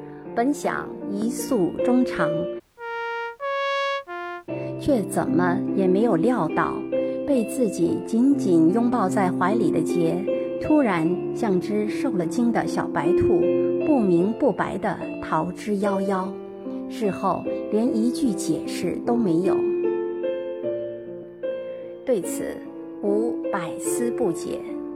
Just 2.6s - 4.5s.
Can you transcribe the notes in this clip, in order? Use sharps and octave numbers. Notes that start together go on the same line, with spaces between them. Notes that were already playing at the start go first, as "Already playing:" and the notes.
A#4
C#5
F4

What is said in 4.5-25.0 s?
却怎么也没有料到，被自己紧紧拥抱在怀里的杰，突然像只受了惊的小白兔，不明不白地逃之夭夭，事后连一句解释都没有。对此，吴百思不解。